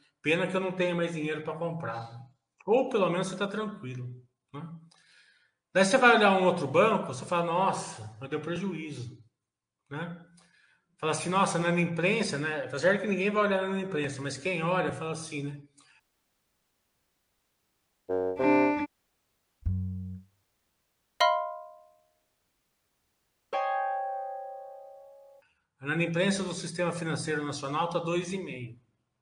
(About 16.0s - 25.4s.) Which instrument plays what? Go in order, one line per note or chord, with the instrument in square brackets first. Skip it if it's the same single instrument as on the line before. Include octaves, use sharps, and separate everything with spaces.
[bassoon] F#2
[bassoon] C3 [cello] D4
[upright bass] F#2
[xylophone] D#5 F5 B5 C6 F6
[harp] C5 C#5 D#5 G5 G#5